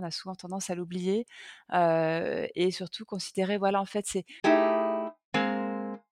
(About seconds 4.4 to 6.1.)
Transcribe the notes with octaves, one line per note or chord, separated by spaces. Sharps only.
A3 D#4 E4 G4 G#4
G#3 A#3 C4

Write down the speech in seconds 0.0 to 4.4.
On a souvent tendance à l'oublier et surtout considérer voilà en fait c'est